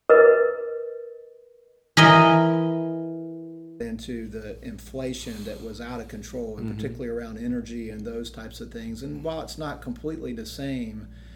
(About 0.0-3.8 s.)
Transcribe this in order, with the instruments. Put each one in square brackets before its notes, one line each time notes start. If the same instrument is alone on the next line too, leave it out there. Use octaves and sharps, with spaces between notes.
[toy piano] A#4 B4 D#5
[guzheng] E3 A#4 D#5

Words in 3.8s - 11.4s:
into the inflation that was out of control, and mm-hmm. particularly around energy and those types of things. And while it's not completely the same,